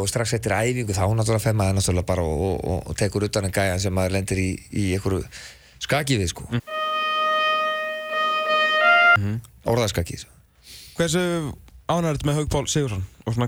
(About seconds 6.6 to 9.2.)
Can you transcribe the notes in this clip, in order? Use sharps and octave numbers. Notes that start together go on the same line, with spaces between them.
D#5
D#5
D#5
F5